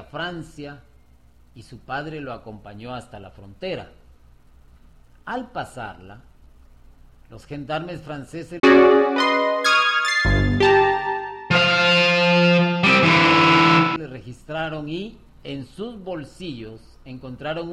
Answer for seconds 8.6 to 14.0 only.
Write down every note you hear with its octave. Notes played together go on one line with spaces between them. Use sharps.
C#4 F#4 G#4 D5
B4 D#5 C6
C#6 D#6 F6 G#6
A6 C7
G1
G4 A5 A#5
F3 F5
G3 C4
D3 E3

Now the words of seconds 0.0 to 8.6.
a Francia y su padre lo acompañó hasta la frontera. Al pasarla, los gendarmes franceses